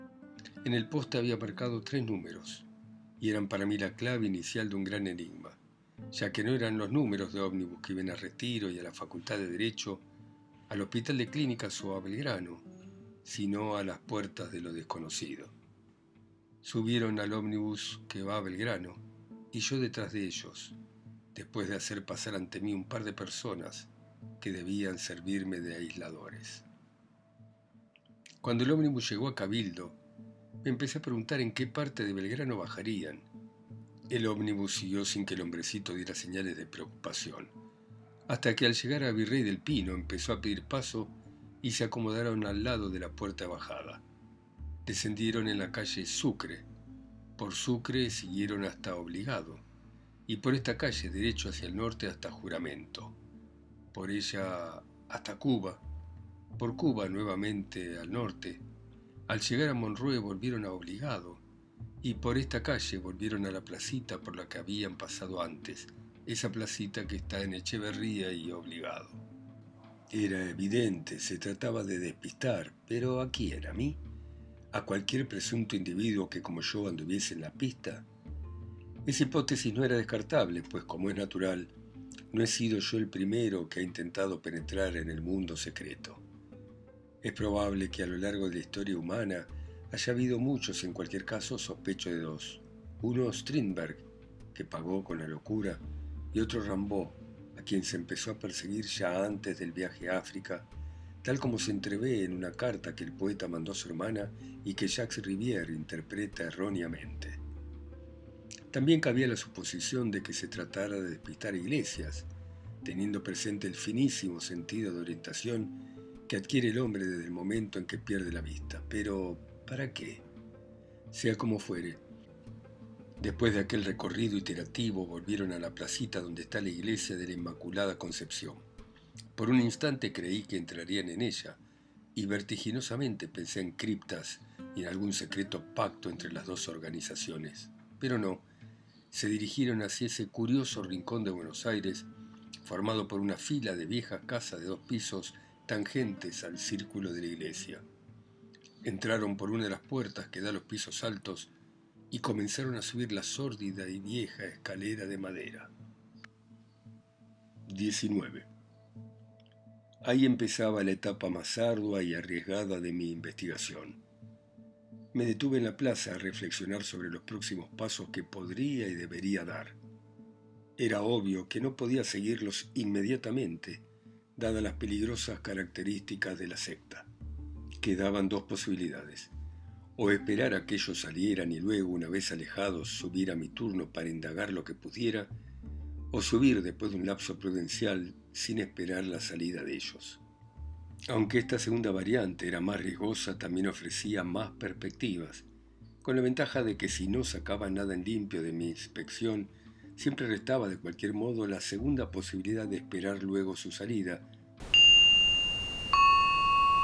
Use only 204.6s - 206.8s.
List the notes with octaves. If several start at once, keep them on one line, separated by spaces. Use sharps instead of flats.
F7
C#6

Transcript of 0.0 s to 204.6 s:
En el poste había marcado tres números, y eran para mí la clave inicial de un gran enigma, ya que no eran los números de ómnibus que iban a Retiro y a la Facultad de Derecho, al Hospital de Clínicas o a Belgrano, sino a las puertas de lo desconocido. Subieron al ómnibus que va a Belgrano, y yo detrás de ellos, después de hacer pasar ante mí un par de personas que debían servirme de aisladores. Cuando el ómnibus llegó a Cabildo, empecé a preguntar en qué parte de Belgrano bajarían. El ómnibus siguió sin que el hombrecito diera señales de preocupación, hasta que al llegar a Virrey del Pino empezó a pedir paso y se acomodaron al lado de la puerta bajada. Descendieron en la calle Sucre. Por Sucre siguieron hasta Obligado y por esta calle derecho hacia el norte hasta Juramento por ella hasta Cuba, por Cuba nuevamente al norte. Al llegar a Monroe volvieron a Obligado y por esta calle volvieron a la placita por la que habían pasado antes, esa placita que está en Echeverría y Obligado. Era evidente, se trataba de despistar, pero ¿a quién? ¿A mí? ¿A cualquier presunto individuo que como yo anduviese en la pista? Esa hipótesis no era descartable, pues como es natural, no he sido yo el primero que ha intentado penetrar en el mundo secreto. Es probable que a lo largo de la historia humana haya habido muchos, en cualquier caso sospecho de dos. Uno Strindberg, que pagó con la locura, y otro Rambaud, a quien se empezó a perseguir ya antes del viaje a África, tal como se entrevé en una carta que el poeta mandó a su hermana y que Jacques Rivière interpreta erróneamente. También cabía la suposición de que se tratara de despistar iglesias, teniendo presente el finísimo sentido de orientación que adquiere el hombre desde el momento en que pierde la vista. Pero, ¿para qué? Sea como fuere, después de aquel recorrido iterativo volvieron a la placita donde está la iglesia de la Inmaculada Concepción. Por un instante creí que entrarían en ella, y vertiginosamente pensé en criptas y en algún secreto pacto entre las dos organizaciones. Pero no, se dirigieron hacia ese curioso rincón de Buenos Aires, formado por una fila de viejas casas de dos pisos tangentes al círculo de la iglesia. Entraron por una de las puertas que da a los pisos altos y comenzaron a subir la sórdida y vieja escalera de madera. 19. Ahí empezaba la etapa más ardua y arriesgada de mi investigación. Me detuve en la plaza a reflexionar sobre los próximos pasos que podría y debería dar. Era obvio que no podía seguirlos inmediatamente, dadas las peligrosas características de la secta. Quedaban dos posibilidades. O esperar a que ellos salieran y luego, una vez alejados, subir a mi turno para indagar lo que pudiera, o subir después de un lapso prudencial sin esperar la salida de ellos. Aunque esta segunda variante era más riesgosa, también ofrecía más perspectivas, con la ventaja de que si no sacaba nada en limpio de mi inspección, siempre restaba de cualquier modo la segunda posibilidad de esperar luego su salida,